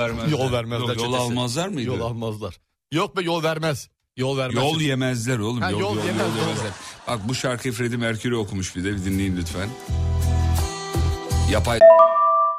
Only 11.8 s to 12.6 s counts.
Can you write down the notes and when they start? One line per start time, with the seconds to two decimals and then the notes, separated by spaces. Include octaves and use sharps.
11.81 E5
11.90 B5
11.99 D6